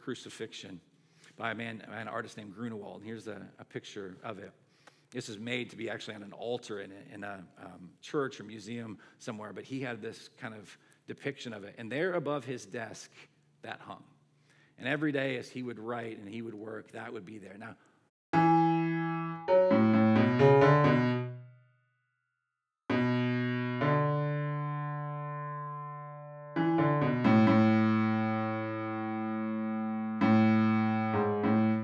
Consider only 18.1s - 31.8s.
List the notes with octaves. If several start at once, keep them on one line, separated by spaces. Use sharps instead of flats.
E3
F#3
A2
A2
B2
C#3
D3
B2
B2
D3
E3
D3
B2
A2
A2
A2
G#2
A2